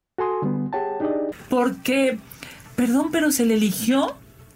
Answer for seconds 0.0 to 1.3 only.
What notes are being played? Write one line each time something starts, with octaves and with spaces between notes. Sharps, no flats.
F#4 A4 G#5 C6 D#6
D3 G3 B3
G4 G#4 C#5 F#5 G5 A5
D4 D#4 G4 G#4 D5 D#5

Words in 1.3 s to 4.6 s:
porque, perdón, pero se le eligió